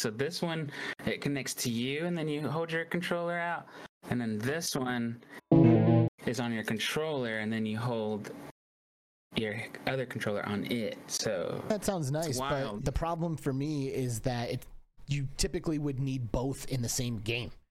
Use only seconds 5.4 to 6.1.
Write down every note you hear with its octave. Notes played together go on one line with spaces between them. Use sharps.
C#3 E3
A#2
A2 E3
A#2